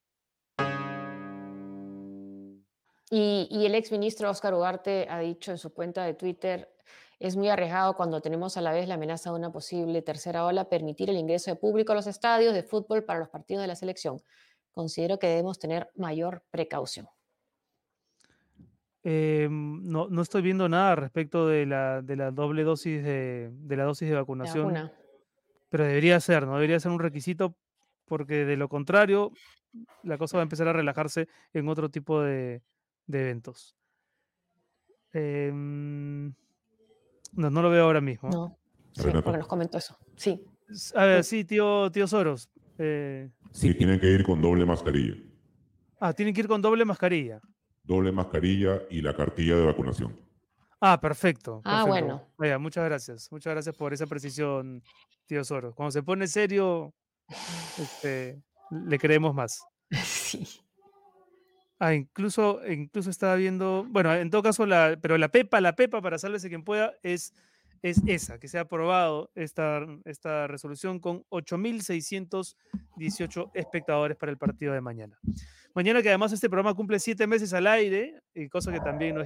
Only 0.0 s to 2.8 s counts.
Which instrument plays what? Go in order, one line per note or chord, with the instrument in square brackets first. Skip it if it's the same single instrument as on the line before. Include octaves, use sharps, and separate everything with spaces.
[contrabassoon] G2 [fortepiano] C#3 G#4